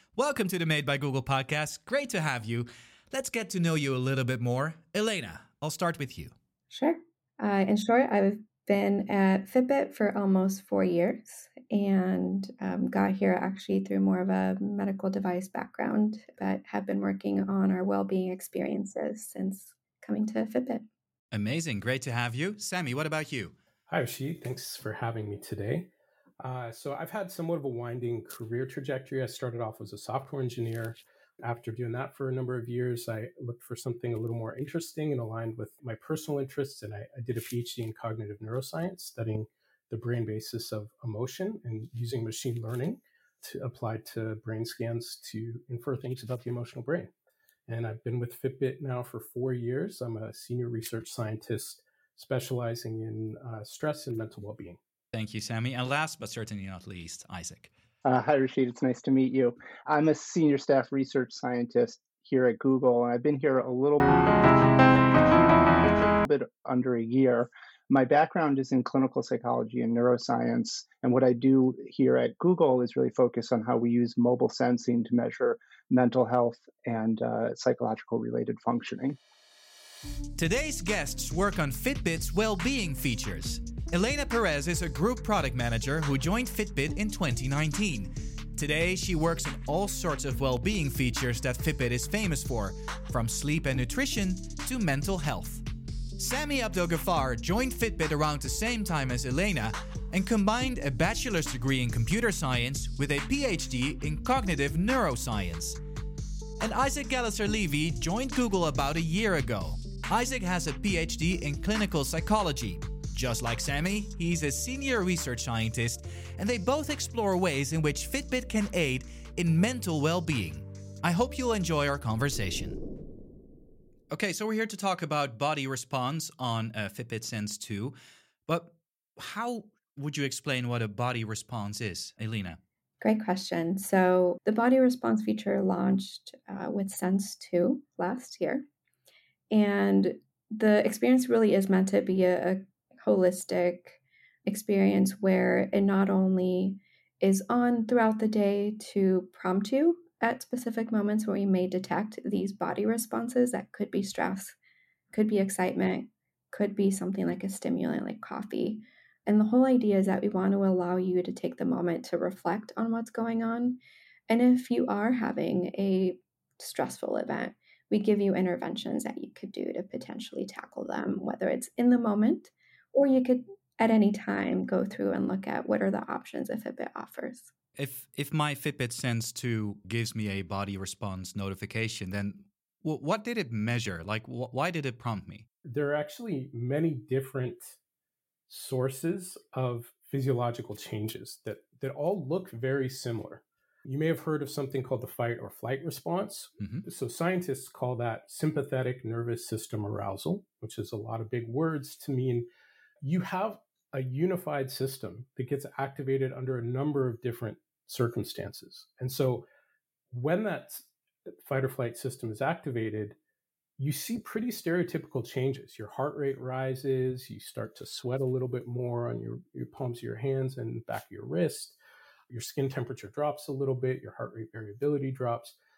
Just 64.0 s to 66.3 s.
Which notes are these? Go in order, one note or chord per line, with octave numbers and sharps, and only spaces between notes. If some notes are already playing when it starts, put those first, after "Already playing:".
Already playing: E2 C#3 F#4
F3
G#3
C3 E4
C3
C4
C4
E2 D#4
F3 E4
E2 E4
E2
G#3
G#3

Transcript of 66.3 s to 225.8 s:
bit under a year. My background is in clinical psychology and neuroscience, and what I do here at Google is really focus on how we use mobile sensing to measure mental health and uh, psychological related functioning. Today's guests work on Fitbit's well being features. Elena Perez is a group product manager who joined Fitbit in 2019. Today, she works on all sorts of well being features that Fitbit is famous for, from sleep and nutrition to mental health. Samy Abdel-Ghaffar joined Fitbit around the same time as Elena and combined a bachelor's degree in computer science with a PhD in cognitive neuroscience. And Isaac Galatzer-Levy joined Google about a year ago. Isaac has a PhD in clinical psychology just like Samy, he's a senior research scientist, and they both explore ways in which Fitbit can aid in mental well being. I hope you'll enjoy our conversation. Okay, so we're here to talk about body response on uh, Fitbit Sense 2, but how would you explain what a body response is, Elena? Great question. So, the body response feature launched uh, with Sense 2 last year. And the experience really is meant to be a, a holistic experience where it not only is on throughout the day to prompt you at specific moments where you may detect these body responses that could be stress, could be excitement, could be something like a stimulant like coffee. And the whole idea is that we want to allow you to take the moment to reflect on what's going on. And if you are having a stressful event, we give you interventions that you could do to potentially tackle them, whether it's in the moment or you could at any time go through and look at what are the options if Fitbit offers. If if my Fitbit Sense 2 gives me a body response notification, then what did it measure? Like, wh- why did it prompt me? There are actually many different sources of physiological changes that, that all look very similar. You may have heard of something called the fight or flight response. Mm-hmm. So, scientists call that sympathetic nervous system arousal, which is a lot of big words to mean you have a unified system that gets activated under a number of different circumstances. And so when that fight or flight system is activated, you see pretty stereotypical changes. Your heart rate rises, you start to sweat a little bit more on your, your palms of your hands and back of your wrist. Your skin temperature drops a little bit, your heart rate variability drops.